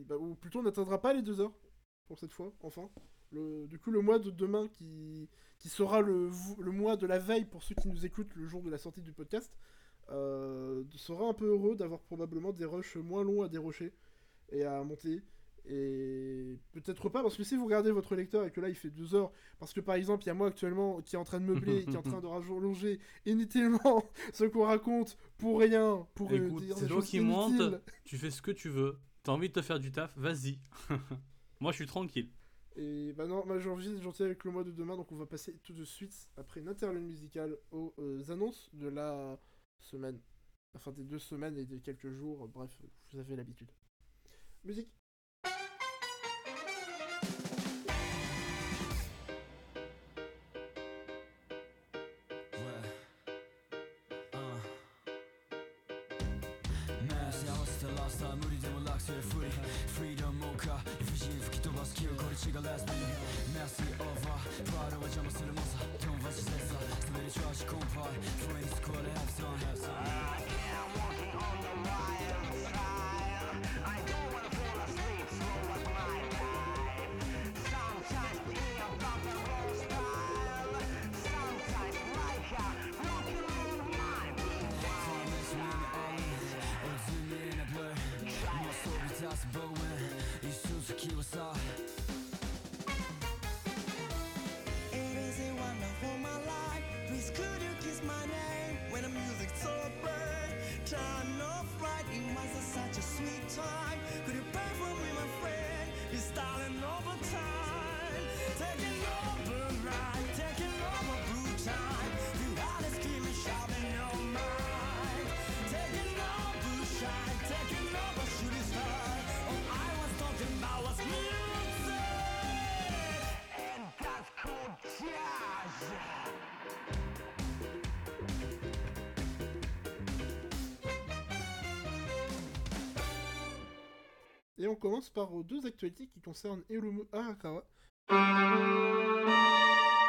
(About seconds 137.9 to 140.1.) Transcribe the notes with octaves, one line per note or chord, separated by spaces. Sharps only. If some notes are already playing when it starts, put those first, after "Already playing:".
G3 G4
A3
D5 A#5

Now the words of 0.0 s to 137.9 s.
Bah, ou plutôt, on n'atteindra pas les deux heures. Pour cette fois, enfin. Le, du coup, le mois de demain, qui, qui sera le, le mois de la veille pour ceux qui nous écoutent le jour de la sortie du podcast, euh, sera un peu heureux d'avoir probablement des rushs moins longs à dérocher et à monter. Et peut-être pas, parce que si vous regardez votre lecteur et que là il fait deux heures, parce que par exemple, il y a moi actuellement qui est en train de meubler, qui est en train de rallonger inutilement ce qu'on raconte pour rien, pour euh, Écoute, dire c'est des choses qui inutiles. monte, tu fais ce que tu veux. T'as envie de te faire du taf, vas-y. Moi, je suis tranquille. Et bah j'ai envie d'être gentil avec le mois de demain, donc on va passer tout de suite, après une interlude musicale, aux euh, annonces de la semaine. Enfin, des deux semaines et des quelques jours, bref, vous avez l'habitude. Musique 心吹き飛ばす気を凝り散らすメスオーバー。ファールは邪魔するもさ。トンバチセンサー滑り調子コンパ。イフレンスコアでハプソンヘプソン saw. Et on commence par euh, deux actualités qui concernent Hiromu Arakawa,